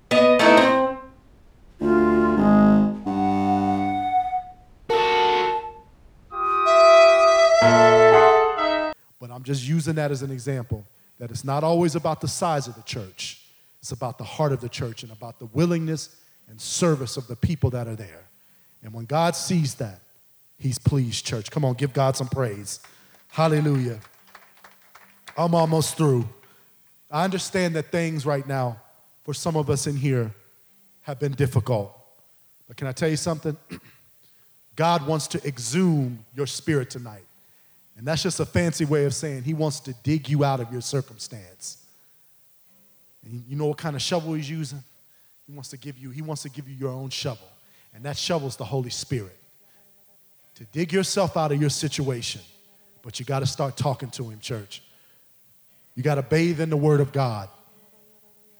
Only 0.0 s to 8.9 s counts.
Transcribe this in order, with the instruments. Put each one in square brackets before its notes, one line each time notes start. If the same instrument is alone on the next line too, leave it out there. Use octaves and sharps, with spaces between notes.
[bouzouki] B3 D#5
A3 B3 D#4 E4
C4
[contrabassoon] D2 [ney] F4
[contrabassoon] G#1 [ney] G#3
[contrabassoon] G2 [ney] F#5
[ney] F#5
[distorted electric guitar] F#4 A4 [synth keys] A#4 [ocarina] A5
[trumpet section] F4 G4 D#6
[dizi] E5
[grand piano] A#2 [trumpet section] A4
[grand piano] G#4 F#5 C6
[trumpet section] D#4 E5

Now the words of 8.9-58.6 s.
but I'm just using that as an example that it's not always about the size of the church, it's about the heart of the church and about the willingness and service of the people that are there. And when God sees that, He's pleased, church. Come on, give God some praise. Hallelujah. I'm almost through. I understand that things right now, for some of us in here, have been difficult. But can I tell you something? God wants to exhume your spirit tonight. And that's just a fancy way of saying He wants to dig you out of your circumstance. And you know what kind of shovel He's using? He wants to give you, He wants to give you your own shovel. And that shovel's the Holy Spirit. To dig yourself out of your situation. But you got to start talking to Him, church. You got to bathe in the Word of God.